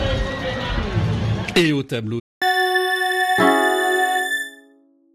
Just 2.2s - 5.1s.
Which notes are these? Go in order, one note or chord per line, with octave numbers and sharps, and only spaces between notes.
F#4 A6
C#4 E4 G#4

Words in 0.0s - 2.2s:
Et au tableau